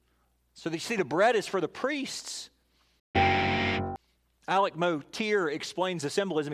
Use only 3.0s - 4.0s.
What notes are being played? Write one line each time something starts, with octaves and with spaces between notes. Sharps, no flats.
F#1 G2 A#3 G5